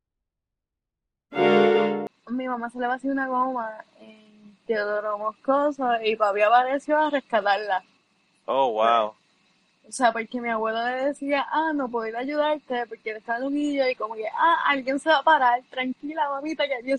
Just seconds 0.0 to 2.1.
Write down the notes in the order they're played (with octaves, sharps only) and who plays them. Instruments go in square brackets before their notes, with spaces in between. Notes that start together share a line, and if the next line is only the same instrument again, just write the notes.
[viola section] D3 G#3 F#4 A4 A#4 F5